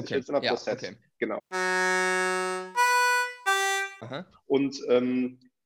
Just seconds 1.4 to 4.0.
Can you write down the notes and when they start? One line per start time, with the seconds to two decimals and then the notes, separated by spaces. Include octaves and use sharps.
1.53 F#3
2.77 B4
3.47 G4